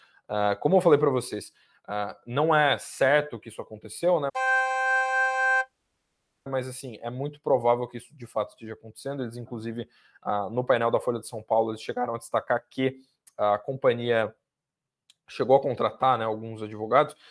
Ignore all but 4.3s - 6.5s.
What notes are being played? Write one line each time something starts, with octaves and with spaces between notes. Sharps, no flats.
C5 G5